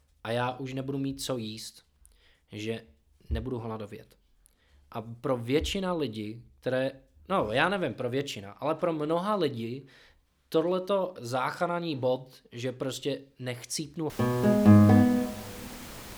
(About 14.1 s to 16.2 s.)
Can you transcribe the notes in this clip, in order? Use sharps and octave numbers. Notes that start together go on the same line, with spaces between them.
B2
G#3
G#2
B3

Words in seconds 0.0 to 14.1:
a já už nebudu mít co jíst, že nebudu hladovět. A pro většina lidí, které, no já nevím pro většina, ale pro mnoha lidí tohleto záchranný bod, že prostě nechcítnu